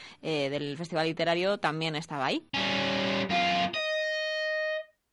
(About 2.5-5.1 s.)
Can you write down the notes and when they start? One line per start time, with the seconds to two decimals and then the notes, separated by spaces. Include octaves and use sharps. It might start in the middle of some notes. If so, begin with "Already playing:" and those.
2.54 G3 C#4
3.29 F#2 F4
3.74 D#5